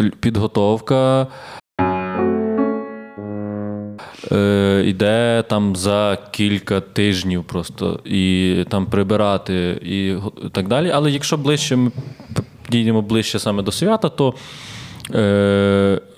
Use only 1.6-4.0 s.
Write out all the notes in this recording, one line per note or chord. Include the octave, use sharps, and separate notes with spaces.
F#2
A3 C4 F#4
C#4
G#2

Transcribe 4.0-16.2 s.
е, Іде там за кілька тижнів просто і там прибирати і так далі. Але якщо ближче ми п- дійдемо ближче саме до свята, то е,